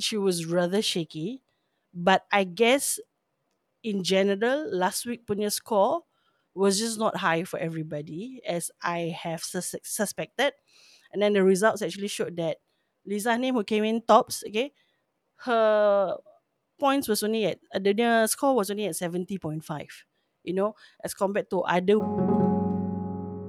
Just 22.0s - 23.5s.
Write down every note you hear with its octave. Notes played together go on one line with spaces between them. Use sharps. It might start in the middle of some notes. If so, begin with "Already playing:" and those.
Already playing: F#3 G#3
F#3
G#3
F#3